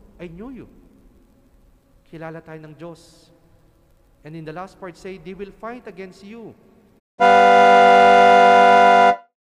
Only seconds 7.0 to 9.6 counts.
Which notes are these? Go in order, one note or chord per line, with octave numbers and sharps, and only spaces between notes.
G3 B3 B4 F5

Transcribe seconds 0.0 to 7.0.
I knew you. Kilala tayo ng Diyos. And in the last part say, they will fight against you,